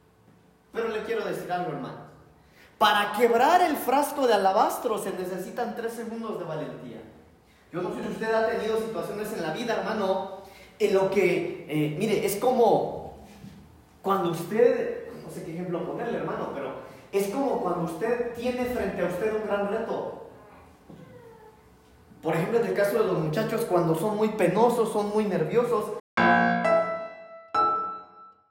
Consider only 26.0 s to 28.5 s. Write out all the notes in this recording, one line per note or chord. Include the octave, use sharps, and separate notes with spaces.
A#1
E5
E6